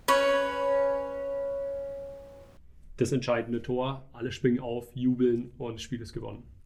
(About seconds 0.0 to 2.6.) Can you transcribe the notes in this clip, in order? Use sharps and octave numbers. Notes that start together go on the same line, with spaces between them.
C#4 B4 C#5